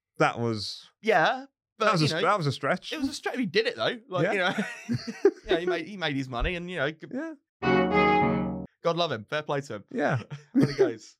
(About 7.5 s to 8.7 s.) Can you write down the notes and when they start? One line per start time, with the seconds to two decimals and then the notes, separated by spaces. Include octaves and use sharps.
7.62 D#2 C#3 F#3 F#4
7.92 D#2 D#3 F#3 G#4
8.20 D#2 C#3 F#3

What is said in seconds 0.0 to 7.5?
that was yeah, but that was you a know, that was a stretch. it was a stretch. He did it though. Like you know, yeah, he made he made his money, and you know, g- yeah,